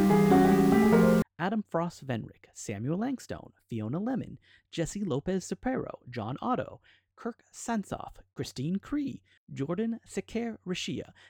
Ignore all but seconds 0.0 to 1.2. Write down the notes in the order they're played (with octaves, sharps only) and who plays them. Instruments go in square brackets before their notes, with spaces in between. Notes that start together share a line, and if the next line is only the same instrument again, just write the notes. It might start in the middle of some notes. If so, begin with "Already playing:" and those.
Already playing: [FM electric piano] G3 D#4 [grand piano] F4 G4
[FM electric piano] E3 [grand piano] G#4
[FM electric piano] C#4 [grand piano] F#4
[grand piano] G4
[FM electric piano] G#3
[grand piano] F#4
[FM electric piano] A3 [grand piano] G4
[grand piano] G#4
[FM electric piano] F3 [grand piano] A#4
[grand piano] C5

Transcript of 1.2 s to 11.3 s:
Adam Frost Venrick, Samuel Langstone, Fiona Lemon, Jesse Lopez Sapero, John Otto, Kirk Sansoff, Christine Cree, Jordan Seker Rashia,